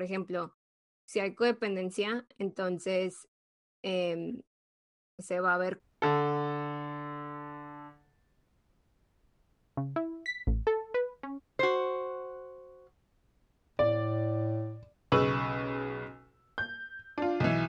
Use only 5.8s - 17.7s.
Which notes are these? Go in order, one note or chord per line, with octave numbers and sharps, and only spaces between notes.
D3 A4
C#3
E4
B6
A1
A4
B4
C#4
F#4 C5
A2 D5
B1 C#3 B4 C#6 E6 F#7
G6
D4 F4
B1 E3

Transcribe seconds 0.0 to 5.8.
ejemplo, si hay codependencia, entonces em, se va a ver